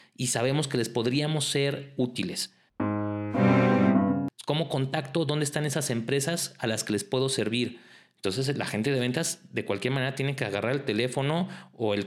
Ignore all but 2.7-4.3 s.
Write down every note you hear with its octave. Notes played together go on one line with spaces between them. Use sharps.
G#2
G2 B2 G3 C4
F#2
G2
G#2
A2
G2
C#3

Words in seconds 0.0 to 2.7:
y sabemos que les podríamos ser útiles.